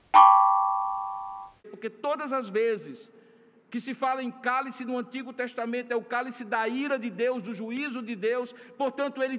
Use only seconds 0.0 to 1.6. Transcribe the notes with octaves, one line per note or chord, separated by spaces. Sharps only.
G5 A5 B5 C#6 D6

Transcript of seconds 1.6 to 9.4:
porque todas as vezes que se fala em cálice no Antigo Testamento é o cálice da ira de Deus, do juízo de Deus, portanto ele